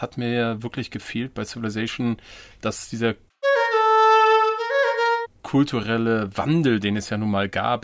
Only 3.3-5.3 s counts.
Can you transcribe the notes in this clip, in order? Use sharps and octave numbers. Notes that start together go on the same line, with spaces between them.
C#5
A#4
A#4
A4
A#4
C#5
A#4
A#4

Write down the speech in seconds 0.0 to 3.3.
hat mir ja wirklich gefehlt bei Civilization, dass dieser